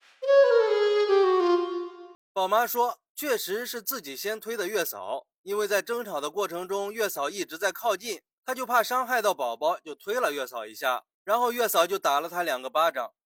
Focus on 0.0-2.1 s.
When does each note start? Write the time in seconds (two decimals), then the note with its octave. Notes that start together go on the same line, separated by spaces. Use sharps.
0.22 C5
0.27 C#5
0.44 B4
0.51 A#4
0.60 A4
0.68 G#4
1.08 G4
1.24 F#4
1.40 F4